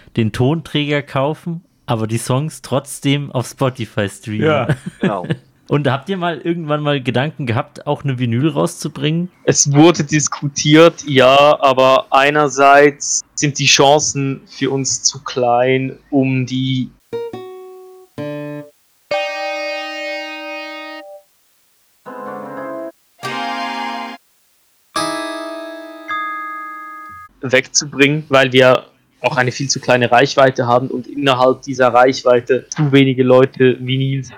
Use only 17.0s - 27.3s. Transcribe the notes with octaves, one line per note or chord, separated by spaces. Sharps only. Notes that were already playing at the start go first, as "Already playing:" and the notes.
A#4
F#4
D3
D#4 D5 G5
G#3 B3 C4 A4
D3 C#4 D4
C#3 C4
E4 G#4 C5
A#3 C4 D#4 G4 F5 G#5 C6
D#4 E4 G#4 E5 D6 G#6
D#6 G#6 C7